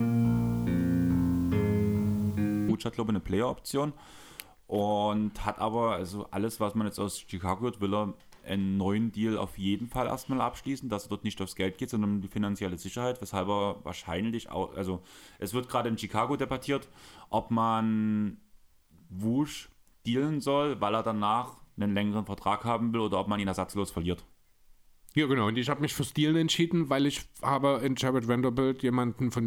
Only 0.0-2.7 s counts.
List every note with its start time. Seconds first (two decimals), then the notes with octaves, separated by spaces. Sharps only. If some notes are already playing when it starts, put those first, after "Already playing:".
Already playing: A#2 A#3
0.25 A#1
0.67 F2
1.10 F1
1.52 F2 G#2 G#3
1.95 G1
2.37 G#2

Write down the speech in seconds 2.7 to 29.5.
Vooch hat, glaube ich, eine Player-Option. Und hat aber, also alles, was man jetzt aus Chicago hört, will er einen neuen Deal auf jeden Fall erstmal abschließen, dass er dort nicht aufs Geld geht, sondern um die finanzielle Sicherheit, weshalb er wahrscheinlich auch, also es wird gerade in Chicago debattiert, ob man Wusch dealen soll, weil er danach einen längeren Vertrag haben will oder ob man ihn ersatzlos verliert. Ja, genau. Und ich habe mich für Steelen entschieden, weil ich habe in Jared Vanderbilt jemanden, von